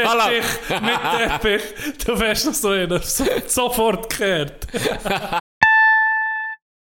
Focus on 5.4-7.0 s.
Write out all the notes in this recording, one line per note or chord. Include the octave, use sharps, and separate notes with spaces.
A5